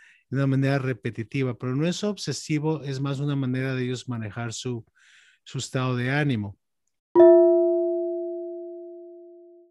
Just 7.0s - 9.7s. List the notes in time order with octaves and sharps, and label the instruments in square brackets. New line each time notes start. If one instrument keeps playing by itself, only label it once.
[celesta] F4 E5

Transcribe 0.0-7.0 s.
de una manera repetitiva, pero no es obsesivo, es más una manera de ellos manejar su, su estado de ánimo.